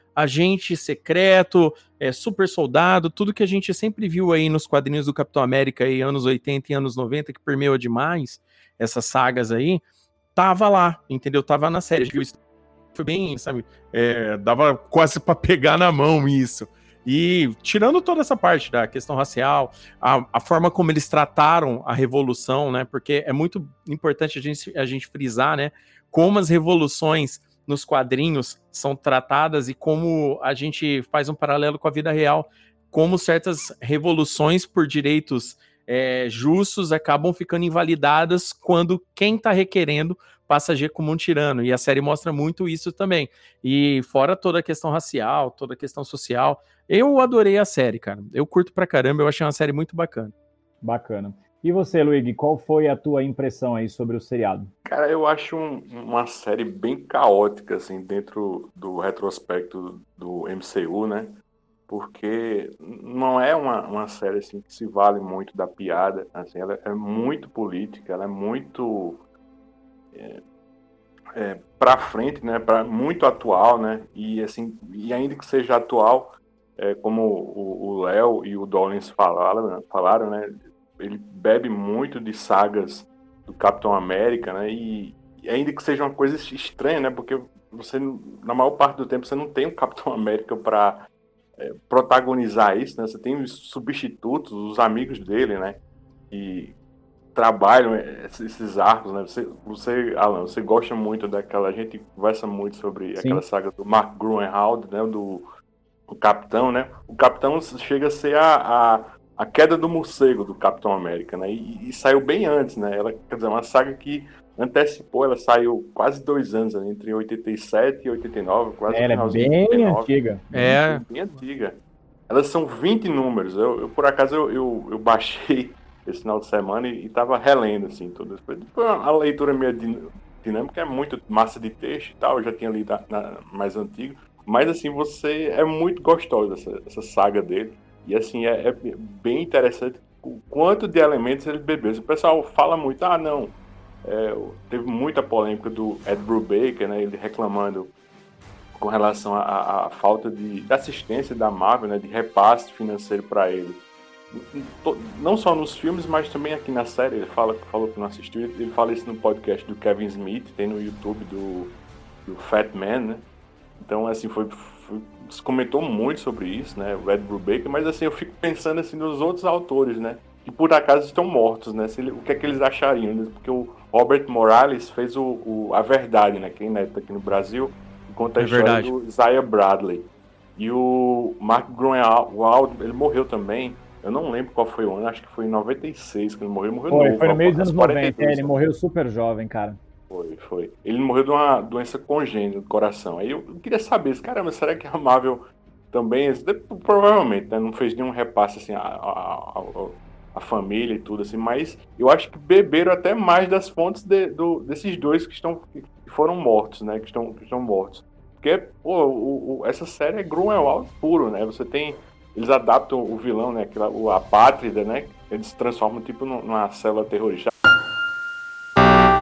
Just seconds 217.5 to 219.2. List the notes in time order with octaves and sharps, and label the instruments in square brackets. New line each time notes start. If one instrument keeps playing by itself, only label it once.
[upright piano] F6
[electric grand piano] B1 [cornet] G4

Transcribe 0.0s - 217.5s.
agente secreto, é, super soldado, tudo que a gente sempre viu aí nos quadrinhos do Capitão América aí, anos 80 e anos 90, que permeou demais essas sagas aí, tava lá, entendeu? Tava na série. Foi bem, sabe? É, dava quase para pegar na mão isso. E tirando toda essa parte da questão racial, a, a, forma como eles trataram a revolução, né? Porque é muito importante a gente, a gente frisar, né? Como as revoluções nos quadrinhos são tratadas e como a gente faz um paralelo com a vida real, como certas revoluções por direitos é, justos acabam ficando invalidadas quando quem está requerendo passa a agir como um tirano. E a série mostra muito isso também. E fora toda a questão racial, toda a questão social, eu adorei a série, cara. Eu curto pra caramba, eu achei uma série muito bacana. Bacana. E você, Luigi, qual foi a tua impressão aí sobre o seriado? Cara, eu acho um, uma série bem caótica, assim, dentro do retrospecto do MCU, né? Porque não é uma, uma série, assim, que se vale muito da piada, assim, ela é muito política, ela é muito é, é, para frente, né, para muito atual, né, e assim, e ainda que seja atual, é, como o Léo e o Dollins falaram, falaram, né, ele bebe muito de sagas do Capitão América, né, e, e ainda que seja uma coisa estranha, né, porque você na maior parte do tempo você não tem o Capitão América para é, protagonizar isso, né, você tem os substitutos, os amigos dele, né, e trabalham esses arcos, né? Você, você, Alan, você gosta muito daquela. A gente conversa muito sobre Sim. aquela saga do Mark Gruenwald, né? Do o Capitão, né? O Capitão chega a ser a, a, a queda do morcego do Capitão América, né? E, e, saiu bem antes, né? Ela, quer dizer, uma saga que antecipou, ela saiu quase dois anos, né? entre 87 e 89, quase Ela é bem 89, antiga. É. Bem antiga. Elas são 20 números. Eu, eu por acaso, eu, eu, eu baixei esse final de semana e, estava relendo, assim, tudo. Foi uma leitura meio dinâmica, é muito massa de texto e tal, eu já tinha lido na, mais antigo, mas, assim, você é muito gostoso essa, essa saga dele, e, assim, é, é, bem interessante o quanto de elementos ele bebeu. O pessoal fala muito, ah, não, é, teve muita polêmica do Ed Brubaker, né, ele reclamando com relação à falta de, de, assistência da Marvel, né, de repasse financeiro para ele não só nos filmes, mas também aqui na série. Ele fala, falou que não assistiu, ele fala isso no podcast do Kevin Smith, tem no YouTube do, do Fat Man, né? Então, assim, foi, foi comentou muito sobre isso, né? O Ed Brubaker, mas assim, eu fico pensando assim nos outros autores, né? Que por acaso estão mortos, né? Se, o que é que eles achariam? Né? Porque o Robert Morales fez o, o A Verdade, né? Quem é tá aqui no Brasil, conta a é história verdade. do Isaiah Bradley. E o Mark Gruenwald, ele morreu também eu não lembro qual foi o ano, acho que foi em 96 que ele morreu. Ele morreu foi, novo, foi no meio dos anos 90, é, ele morreu super jovem, cara. Foi, foi. Ele morreu de uma doença congênita do coração. Aí eu queria saber, caramba, será que a Marvel também, provavelmente, né, não fez nenhum repasse assim a, a, a, a, família e tudo assim, mas eu acho que beberam até mais das fontes de, do, desses dois que estão que foram mortos, né, que estão, que estão mortos. Porque, pô, o, o, essa série é Grunwald puro, né? Você tem eles adaptam o vilão, né? Aquela, o Apátrida, né? Eles transformam tipo numa célula terrorista.